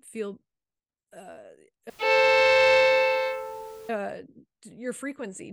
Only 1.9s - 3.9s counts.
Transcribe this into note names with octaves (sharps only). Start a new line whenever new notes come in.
A4 C5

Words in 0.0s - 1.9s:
feel uh